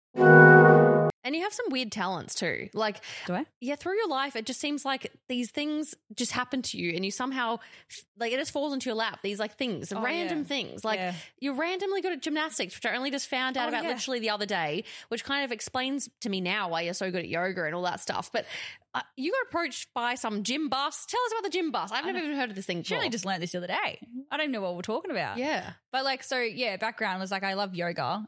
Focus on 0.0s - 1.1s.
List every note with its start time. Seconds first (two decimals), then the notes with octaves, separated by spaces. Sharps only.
0.18 D#3 G#3 A#3 B3 F#4